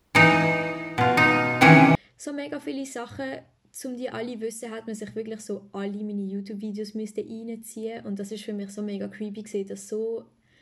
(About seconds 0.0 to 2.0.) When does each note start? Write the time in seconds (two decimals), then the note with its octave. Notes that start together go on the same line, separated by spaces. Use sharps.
0.15 E3 D#4
0.98 B2 F4
1.17 D#4
1.61 C3 D#3 E3 C#4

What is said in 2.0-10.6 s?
so mega viele Sachen, um die alle wissen, hat man sich wirklich so alle meine YouTube-Videos müsste reinziehen und das ist für mich so mega creepy gewesen, dass so